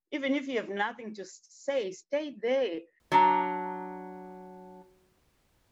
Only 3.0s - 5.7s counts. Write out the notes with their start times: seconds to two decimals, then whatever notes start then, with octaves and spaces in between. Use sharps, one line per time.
3.12 F#3 D4 A#5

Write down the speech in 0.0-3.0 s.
Even if you have nothing to say, stay there